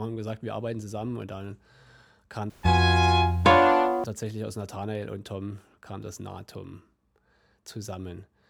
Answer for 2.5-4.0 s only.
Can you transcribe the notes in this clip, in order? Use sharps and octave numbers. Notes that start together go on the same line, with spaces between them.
F2 B2 F4 G#5
B3 D4 F4 C#5